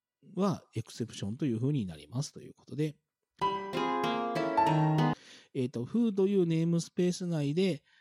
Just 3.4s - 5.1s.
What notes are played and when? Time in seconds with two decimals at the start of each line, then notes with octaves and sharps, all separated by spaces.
3.41 G3 B5
3.73 C4 F4 G#4
4.04 A#3
4.35 C#4 E4 A4
4.57 A5
4.66 D#3 A#5
4.98 G#3 B3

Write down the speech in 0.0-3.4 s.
はエクセプションという風になりますということで、